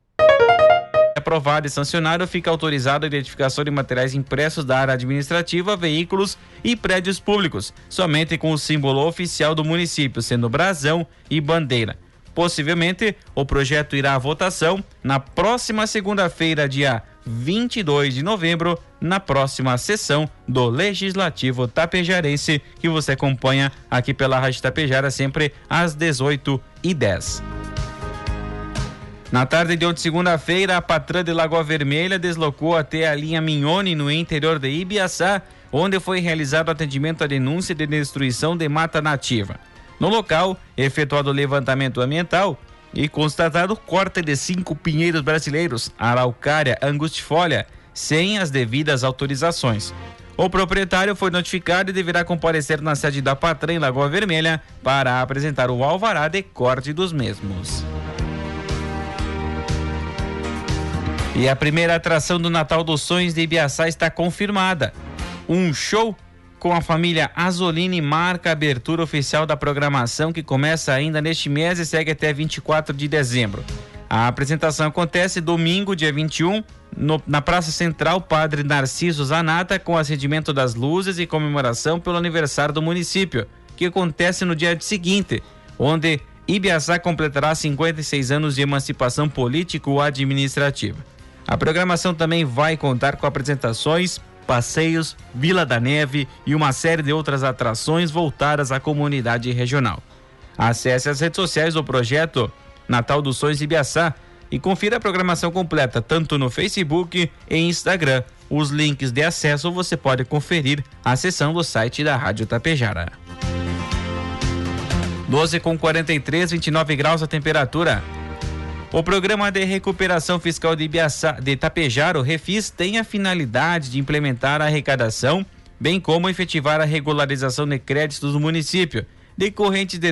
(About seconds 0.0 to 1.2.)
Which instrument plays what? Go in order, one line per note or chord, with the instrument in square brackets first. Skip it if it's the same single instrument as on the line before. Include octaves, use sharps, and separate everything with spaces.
[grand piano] D#5
C#5
A#4
F5
D#5
F5
D#5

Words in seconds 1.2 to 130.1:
aprovado e sancionado, fica autorizado a identificação de materiais impressos da área administrativa, veículos e prédios públicos, somente com o símbolo oficial do município, sendo brasão e bandeira. Possivelmente, o projeto irá à votação na próxima segunda-feira, dia 22 de novembro, na próxima sessão do Legislativo Tapejarense, que você acompanha aqui pela Rádio Tapejara, sempre às 18 e 10 Na tarde de ontem, segunda-feira, a patrã de Lagoa Vermelha deslocou até a linha Mignone, no interior de Ibiaçá, onde foi realizado atendimento à denúncia de destruição de mata nativa. No local, efetuado o levantamento ambiental, e constatado corte de cinco pinheiros brasileiros, araucária angustifolia, sem as devidas autorizações. O proprietário foi notificado e deverá comparecer na sede da Patrã em Lagoa Vermelha para apresentar o alvará de corte dos mesmos. E a primeira atração do Natal dos Sonhos de Ibiaçá está confirmada. Um show com a família Azolini marca a abertura oficial da programação que começa ainda neste mês e segue até 24 de dezembro. A apresentação acontece domingo, dia 21, no, na Praça Central Padre Narciso Zanata, com acendimento das luzes e comemoração pelo aniversário do município, que acontece no dia seguinte, onde Ibiaçá completará 56 anos de emancipação político-administrativa. A programação também vai contar com apresentações, passeios, Vila da Neve e uma série de outras atrações voltadas à comunidade regional. Acesse as redes sociais do projeto Natal dos Sonhos Ibiaçá e confira a programação completa tanto no Facebook e Instagram. Os links de acesso você pode conferir acessando o site da Rádio Tapejara. 12 com 43, 29 graus a temperatura. O programa de recuperação fiscal de, Ibiaçá, de Tapejara, o Refis, tem a finalidade de implementar a arrecadação, bem como efetivar a regularização de créditos do município, decorrentes de